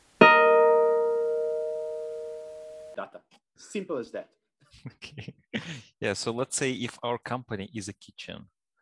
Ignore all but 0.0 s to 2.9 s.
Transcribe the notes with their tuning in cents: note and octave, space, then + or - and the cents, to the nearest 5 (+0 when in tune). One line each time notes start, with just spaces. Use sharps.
A#4 +0 D#5 +0